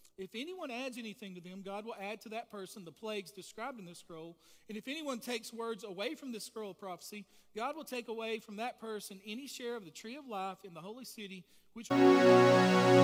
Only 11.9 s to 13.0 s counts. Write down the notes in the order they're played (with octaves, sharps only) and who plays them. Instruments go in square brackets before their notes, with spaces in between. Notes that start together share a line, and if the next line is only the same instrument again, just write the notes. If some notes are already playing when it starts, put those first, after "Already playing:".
Already playing: [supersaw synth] B2 F#3 C#4 F#4 C#5